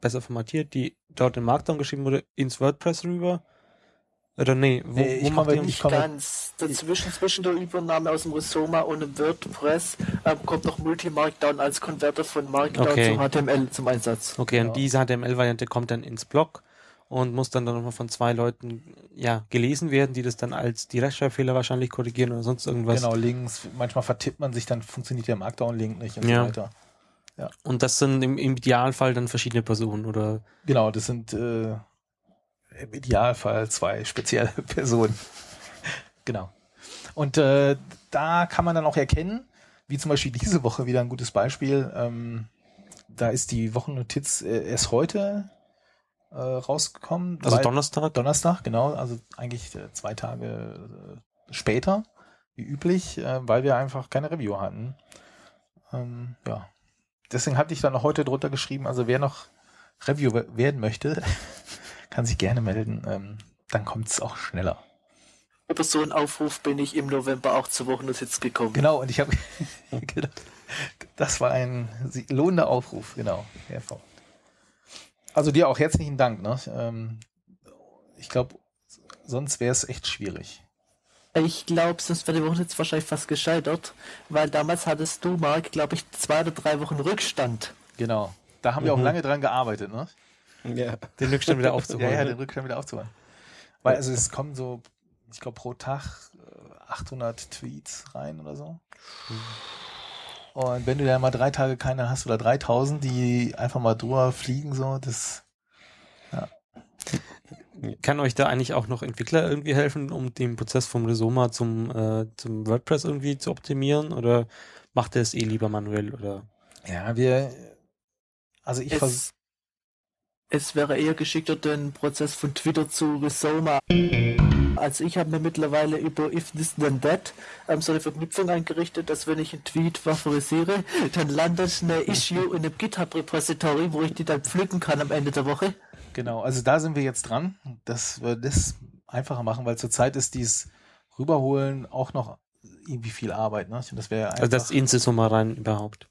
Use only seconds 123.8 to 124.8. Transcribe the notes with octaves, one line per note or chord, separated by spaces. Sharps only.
F3
A#2
G1
C#2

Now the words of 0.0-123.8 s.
besser formatiert, die dort in Markdown geschrieben wurde, ins WordPress rüber. Oder nee, wo, Nee, wo ich macht komme nicht- ganz. Dazwischen, zwischen der Übernahme aus dem Rhizoma und dem WordPress ähm, kommt noch Multi-Markdown als Konverter von Markdown Okay. zum HTML zum Einsatz. Okay, Ja. und diese HTML-Variante kommt dann ins Blog und muss dann, dann nochmal von zwei Leuten ja gelesen werden, die das dann als die Rechtschreibfehler wahrscheinlich korrigieren oder sonst irgendwas. Genau, Links, manchmal vertippt man sich, dann funktioniert der Markdown-Link nicht und Ja. so weiter. Und das sind im, im Idealfall dann verschiedene Personen oder Genau, das sind äh, im Idealfall zwei spezielle Personen. genau. Und äh, da kann man dann auch erkennen, wie zum Beispiel diese Woche wieder ein gutes Beispiel. Ähm, da ist die Wochennotiz äh, erst heute äh, rausgekommen. also Donnerstag. Donnerstag, genau, also eigentlich äh, zwei Tage äh, später, wie üblich, äh, weil wir einfach keine Review hatten. Ähm, ja. Deswegen hatte ich dann noch heute drunter geschrieben, also wer noch Review we- werden möchte, kann sich gerne melden. Ähm, dann kommt es auch schneller. Über so einen Aufruf bin ich im November auch zur Wochennotiz gekommen. Genau, und ich habe gedacht, das war ein lohnender Aufruf, genau. Also dir auch herzlichen Dank. Ne? Ähm, ich glaube, sonst wäre es echt schwierig. Ich glaube, sonst wäre die Wochennotiz wahrscheinlich fast gescheitert, weil damals hattest du, Mark, glaube ich, zwei oder drei Wochen Rückstand. Genau. Da haben wir auch lange dran gearbeitet, ne? Ja. Den Rückstand wieder Ja, aufzuholen. ja, ne? den Rückstand wieder aufzuholen. Weil also es kommen so, ich glaube pro Tag äh, 800 Tweets rein oder so. Und wenn du dann mal drei Tage keine hast oder 3000, die einfach mal drüber fliegen, so, das, Kann euch da eigentlich auch noch Entwickler irgendwie helfen, um den Prozess vom Resoma zum, äh, zum WordPress irgendwie zu optimieren? Oder macht ihr es eh lieber manuell? Oder? ja, wir, also ich vers Es, wäre eher geschickter, den Prozess von Twitter zu Rhizoma.